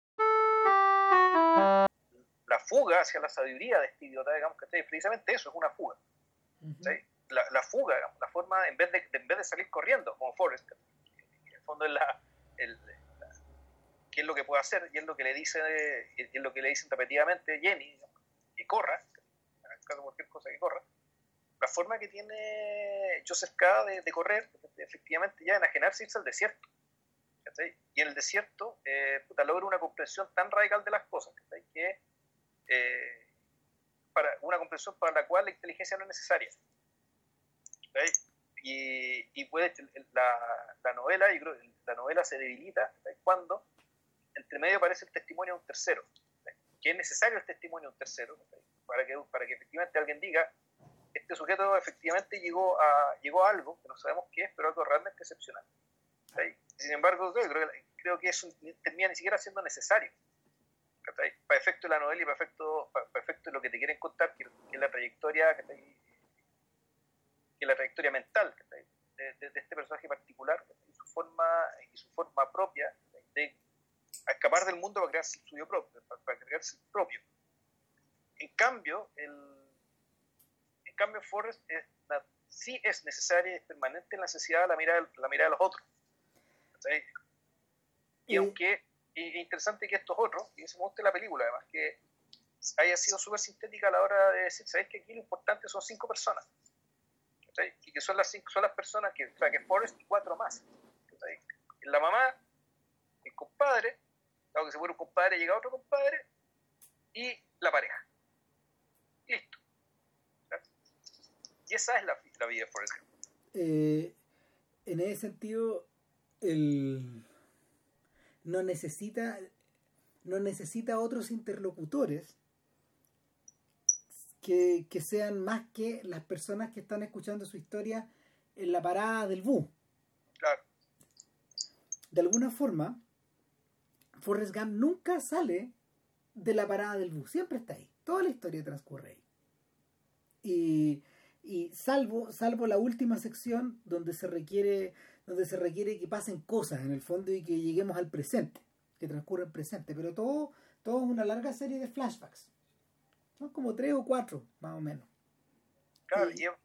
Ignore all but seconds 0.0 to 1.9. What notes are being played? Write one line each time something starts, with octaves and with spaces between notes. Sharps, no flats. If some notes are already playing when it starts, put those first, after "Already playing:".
A4
G4
F#4
E4
G3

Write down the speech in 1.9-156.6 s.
la fuga hacia la sabiduría de este idiota, digamos, que precisamente eso es una fuga. la, la, fuga, la forma, en vez de, en vez de salir corriendo, como Forrest, en el fondo es la, el, qué es lo que puede hacer y es lo que le dice, es lo que le dicen repetidamente Jenny, que corra, en caso de cualquier cosa que corra, la forma que tiene Joseph K. de, correr, efectivamente, ya enajenarse irse al desierto. Y en el desierto, eh, logra una comprensión tan radical de las cosas que eh, para una comprensión para la cual la inteligencia no es necesaria. Y, y puede, la, la, novela, la novela se debilita cuando entre medio aparece el testimonio de un tercero, que es necesario el testimonio de un tercero para que, para que efectivamente alguien diga, este sujeto efectivamente llegó a, llegó a algo que no sabemos qué es, pero algo realmente excepcional. Sin embargo, creo, creo que eso termina ni siquiera siendo necesario. Para efecto de la novela y para efecto, para, efecto de lo que te quieren contar, que, es la trayectoria, que, la trayectoria mental de, de, este personaje particular y su forma, y su forma propia de escapar del mundo para crear su suyo propio, para, crear su propio. En cambio, el, en cambio Forrest es, sí es necesaria y es permanente la necesidad de la mirada, la mirada de los otros. Y, aunque es interesante que estos otros, y eso me gusta la película además, que haya sido súper sintética a la hora de decir, ¿sabéis que aquí lo importante son cinco personas? Y que son las cinco, son las personas que, o sea, que Forrest y cuatro más. La mamá, el compadre, que se muere un compadre, llega otro compadre, y la pareja. Listo. Y esa es la, la vida de Forrest eh, en ese sentido, el no necesita no necesita otros interlocutores que, que, sean más que las personas que están escuchando su historia en la parada del bus. Claro. De alguna forma, Forrest Gump nunca sale de la parada del bus, siempre está ahí. Toda la historia transcurre ahí. Y, y salvo, salvo la última sección donde se requiere donde se requiere que pasen cosas en el fondo y que lleguemos al presente, que transcurra el presente, pero todo, todo es una larga serie de flashbacks. Son como tres o cuatro, más o menos. Claro, y,